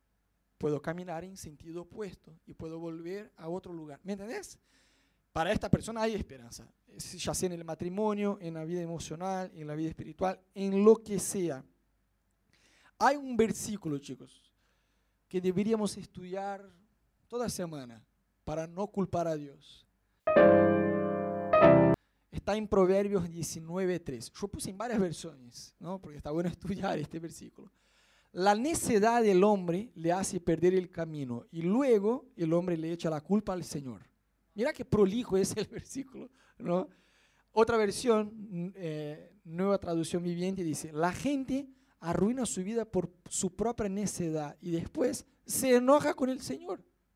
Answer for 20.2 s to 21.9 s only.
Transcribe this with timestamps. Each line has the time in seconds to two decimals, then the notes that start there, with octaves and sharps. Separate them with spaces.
20.27 D#5
20.36 G2 E3 G#3 C5 D5
21.53 D#5
21.61 E2 C3 E3 G3 D5 E5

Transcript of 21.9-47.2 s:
Está en Proverbios 19.3. Yo puse en varias versiones, ¿no? porque está bueno estudiar este versículo. La necedad del hombre le hace perder el camino y luego el hombre le echa la culpa al Señor. Mira qué prolijo es el versículo, ¿no? Otra versión, eh, nueva traducción viviente, dice, la gente arruina su vida por su propia necedad y después se enoja con el Señor,